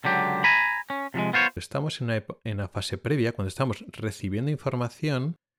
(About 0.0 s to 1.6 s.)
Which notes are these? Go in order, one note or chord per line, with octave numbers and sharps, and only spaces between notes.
C#2 D3 F#3 G4
G#5 A#5 B5
C#4
C3 F3 F#3 G#3
B3 F4 C5 C#5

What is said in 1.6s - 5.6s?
estamos en una, fase previa, cuando estamos recibiendo información,